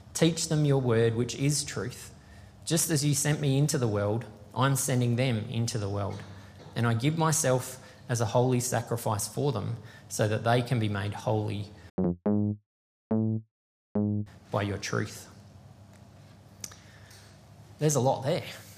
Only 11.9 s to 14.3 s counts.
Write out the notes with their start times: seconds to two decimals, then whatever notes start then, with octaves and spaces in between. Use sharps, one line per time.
11.98 F#2
12.04 F2
12.26 G#2
13.11 A2
13.95 G#2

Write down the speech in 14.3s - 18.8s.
by your truth. There's a lot there.